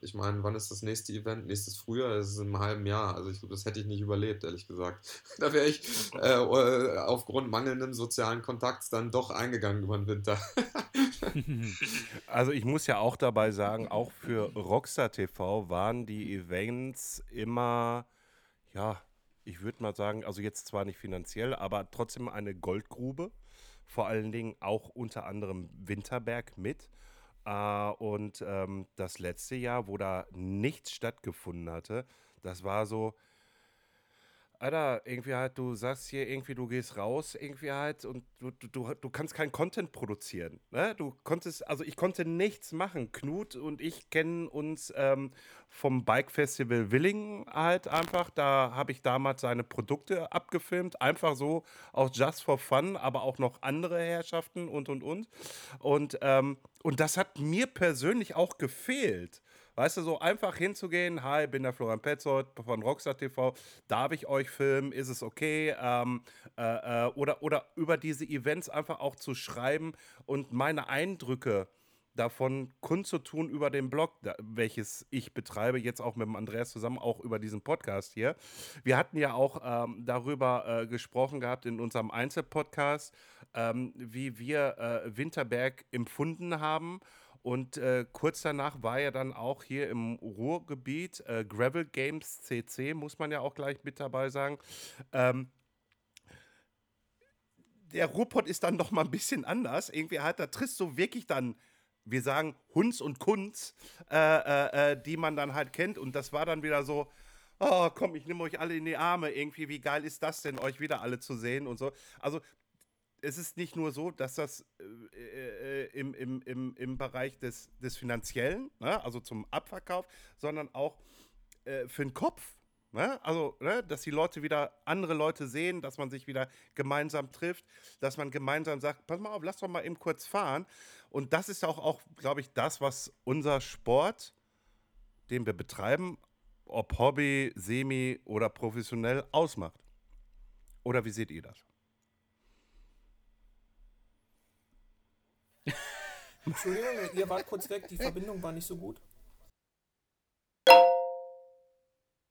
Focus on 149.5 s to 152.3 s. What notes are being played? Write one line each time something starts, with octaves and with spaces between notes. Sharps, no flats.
C5 F5 A#5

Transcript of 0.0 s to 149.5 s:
Ich meine, wann ist das nächste Event? Nächstes Frühjahr, das ist in einem halben Jahr. Also ich glaube, das hätte ich nicht überlebt, ehrlich gesagt. da wäre ich äh, aufgrund mangelnden sozialen Kontakts dann doch eingegangen über den Winter. also ich muss ja auch dabei sagen, auch für Rockstar TV waren die Events immer, ja, ich würde mal sagen, also jetzt zwar nicht finanziell, aber trotzdem eine Goldgrube vor allen Dingen auch unter anderem Winterberg mit. Äh, und ähm, das letzte Jahr, wo da nichts stattgefunden hatte, das war so, Alter, irgendwie halt, du sagst hier irgendwie, du gehst raus, irgendwie halt, und du, du, du kannst keinen Content produzieren. Ne? Du konntest, also ich konnte nichts machen. Knut und ich kennen uns ähm, vom Bike Festival Willingen halt einfach. Da habe ich damals seine Produkte abgefilmt, einfach so, auch just for fun, aber auch noch andere Herrschaften und und und. Und, ähm, und das hat mir persönlich auch gefehlt. Weißt du, so einfach hinzugehen, hi, bin der Florian Petzold von Rockstar TV, darf ich euch filmen, ist es okay? Ähm, äh, äh, oder, oder über diese Events einfach auch zu schreiben und meine Eindrücke davon kundzutun über den Blog, welches ich betreibe, jetzt auch mit dem Andreas zusammen, auch über diesen Podcast hier. Wir hatten ja auch ähm, darüber äh, gesprochen gehabt in unserem Einzelpodcast, ähm, wie wir äh, Winterberg empfunden haben und äh, kurz danach war er dann auch hier im Ruhrgebiet, äh, Gravel Games CC, muss man ja auch gleich mit dabei sagen. Ähm, der Ruhrpott ist dann noch mal ein bisschen anders. Irgendwie hat, da triffst du wirklich dann, wir sagen Hunds und Kunz, äh, äh, äh, die man dann halt kennt. Und das war dann wieder so, oh komm, ich nehme euch alle in die Arme. Irgendwie, wie geil ist das denn, euch wieder alle zu sehen und so. Also es ist nicht nur so, dass das äh, äh, im, im, im, im Bereich des, des Finanziellen, ne, also zum Abverkauf, sondern auch äh, für den Kopf. Ne? Also, ne, dass die Leute wieder andere Leute sehen, dass man sich wieder gemeinsam trifft, dass man gemeinsam sagt, pass mal auf, lass doch mal eben kurz fahren. Und das ist auch, auch glaube ich, das, was unser Sport, den wir betreiben, ob Hobby, Semi oder professionell ausmacht. Oder wie seht ihr das? Entschuldigung, ihr wart kurz weg, die Verbindung war nicht so gut.